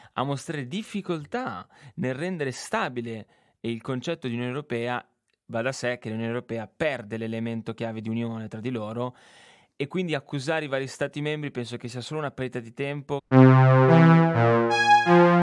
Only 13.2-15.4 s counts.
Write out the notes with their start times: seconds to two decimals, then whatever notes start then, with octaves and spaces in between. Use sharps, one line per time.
13.31 C3
13.87 E3
14.34 A#2
14.70 G#5
15.05 F3